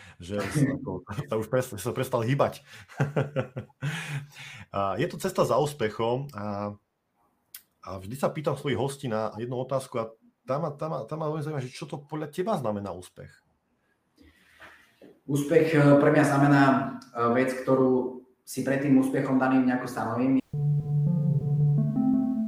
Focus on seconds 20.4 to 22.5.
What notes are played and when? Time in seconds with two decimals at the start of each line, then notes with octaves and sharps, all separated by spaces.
20.53 D3
20.80 D3
21.07 F3
21.18 D3
21.30 C3
21.41 D3
21.60 D3
21.78 A3
21.96 C4
22.13 A3